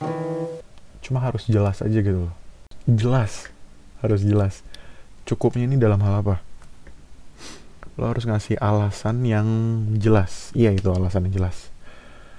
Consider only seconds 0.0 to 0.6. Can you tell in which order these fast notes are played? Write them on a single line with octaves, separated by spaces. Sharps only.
D#3 F#3 E3